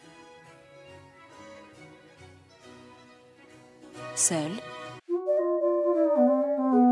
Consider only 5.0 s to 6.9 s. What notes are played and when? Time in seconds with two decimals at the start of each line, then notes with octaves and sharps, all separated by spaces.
5.08 F4
5.15 F#4
5.27 D5
5.37 F4 D#5
5.60 F4 D5
5.83 F4
5.93 E4
6.05 D#4
6.16 B3
6.27 C4
6.42 C#4
6.57 C4
6.72 B3 G#4